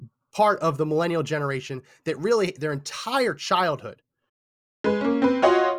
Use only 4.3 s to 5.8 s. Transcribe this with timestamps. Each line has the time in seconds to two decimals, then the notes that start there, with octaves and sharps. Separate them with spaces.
4.84 G#3 B4
5.01 A#3 C#4
5.22 C4 B4
5.42 F4 F#4 C#5 D#5 F#5 C6